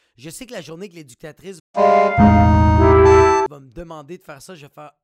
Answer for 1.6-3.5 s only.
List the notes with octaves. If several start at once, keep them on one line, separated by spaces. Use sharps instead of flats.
G3 G#3 F5
E1 A1 G#3 D#4
E4 G4
A5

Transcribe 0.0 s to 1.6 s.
je sais que la journée que l'éducatrice